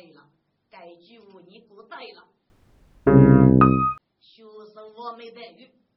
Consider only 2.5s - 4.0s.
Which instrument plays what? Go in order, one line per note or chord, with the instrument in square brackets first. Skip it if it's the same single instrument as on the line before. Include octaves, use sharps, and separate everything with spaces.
[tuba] C2 [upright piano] C#3
[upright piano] D#6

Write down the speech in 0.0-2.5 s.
了，该句话你不带了。